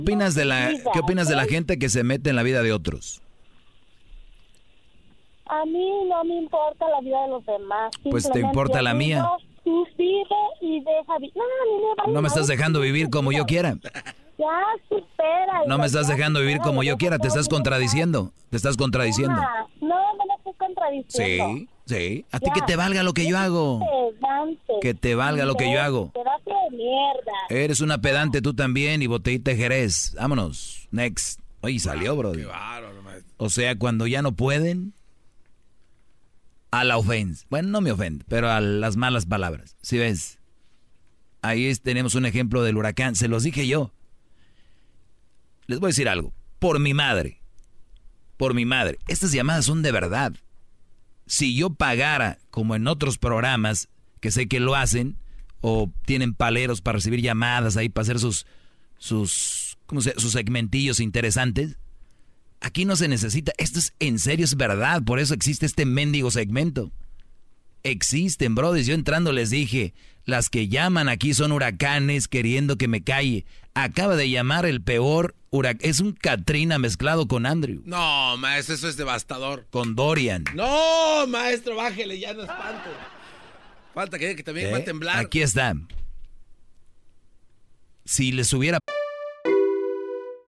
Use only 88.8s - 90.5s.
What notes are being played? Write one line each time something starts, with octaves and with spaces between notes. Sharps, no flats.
D5
E4 G4 B4 C7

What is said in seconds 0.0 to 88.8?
opinas de la vida, qué opinas de la gente que se mete en la vida de otros? A mí no me importa la vida de los demás. Pues te importa la mía. Tú vive y deja vivir. No, me vale No me estás dejando vivir como yo quiera. Ya, supera. No me estás dejando vivir como yo quiera, te estás contradiciendo. Te estás contradiciendo. No, no me estás contradiciendo. Sí, sí. A ti que te valga lo que yo hago. Pedante. Que te valga lo que yo hago. Pedazo de mierda. Eres una pedante tú también y botellita de Jerez. Vámonos. Next. Oye, salió, bro. O sea, cuando ya no pueden, a la ofensa. Bueno, no me ofende, pero a las malas palabras. ¿Sí ves? Ahí es- tenemos un ejemplo del huracán. Se los dije yo. Les voy a decir algo. Por mi madre. Por mi madre. Estas llamadas son de verdad. Si yo pagara, como en otros programas, que sé que lo hacen, o tienen paleros para recibir llamadas ahí, para hacer sus, sus, ¿cómo se, sus segmentillos interesantes, aquí no se necesita. Esto es en serio, es verdad. Por eso existe este mendigo segmento. Existen, brothers. Yo entrando les dije, las que llaman aquí son huracanes queriendo que me calle. Acaba de llamar el peor. Es un Katrina mezclado con Andrew. No, maestro, eso es devastador. Con Dorian. No, maestro, bájele, ya no espante. Falta que, que también ¿Eh? va a temblar. Aquí está. Si les hubiera